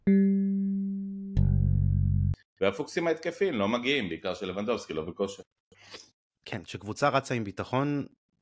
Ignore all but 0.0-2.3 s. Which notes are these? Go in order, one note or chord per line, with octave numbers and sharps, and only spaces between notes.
G3
F#1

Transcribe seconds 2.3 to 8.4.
והפוקסים ההתקפיים לא מגיעים, בעיקר של לבנדובסקי, לא בכושר. כן, כשקבוצה רצה עם ביטחון,